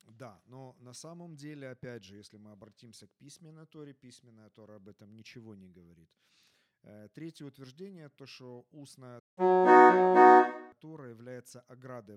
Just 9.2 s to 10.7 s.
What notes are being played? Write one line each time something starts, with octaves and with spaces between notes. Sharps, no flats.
F#3
B3 D#4 F#4
F#3
B3 D#4 F#4